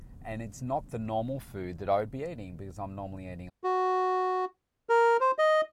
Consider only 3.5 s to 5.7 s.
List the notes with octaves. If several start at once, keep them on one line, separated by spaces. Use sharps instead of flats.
F#4
A#4
C5
D#5